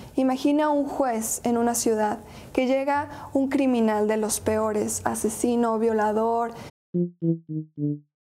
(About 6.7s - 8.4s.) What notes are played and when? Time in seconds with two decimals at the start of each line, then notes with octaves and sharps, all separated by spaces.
6.94 F3
7.23 E3
7.50 D#3
7.78 D3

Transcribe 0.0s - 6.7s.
Imagina un juez en una ciudad que llega un criminal de los peores, asesino, violador,